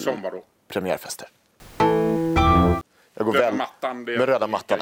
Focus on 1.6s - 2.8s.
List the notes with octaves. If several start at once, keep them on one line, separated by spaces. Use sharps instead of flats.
E3 A3
D#1 F2 E5 G5 D6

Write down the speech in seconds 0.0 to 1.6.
Som vadå? Premiärfester.